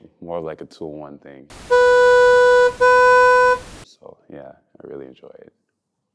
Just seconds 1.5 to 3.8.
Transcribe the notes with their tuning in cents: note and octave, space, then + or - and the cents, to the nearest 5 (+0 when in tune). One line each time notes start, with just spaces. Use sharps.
B4 +0
B4 +20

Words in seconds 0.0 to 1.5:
more like a two-in-one thing.